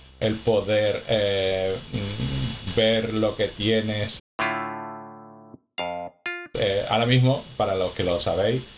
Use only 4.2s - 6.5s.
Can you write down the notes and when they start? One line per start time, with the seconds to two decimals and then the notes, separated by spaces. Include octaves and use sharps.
4.39 A2 D3 A3 E4 F4
5.78 F2 F5
6.26 F4